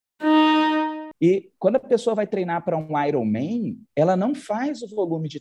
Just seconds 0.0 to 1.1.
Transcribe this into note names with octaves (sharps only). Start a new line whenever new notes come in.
D#4